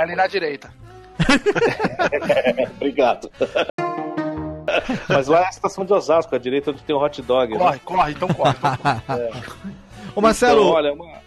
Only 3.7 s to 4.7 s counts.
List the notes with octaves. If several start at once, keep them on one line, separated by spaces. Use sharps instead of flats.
D#3 F4
D#3
D#3 D#4
D#2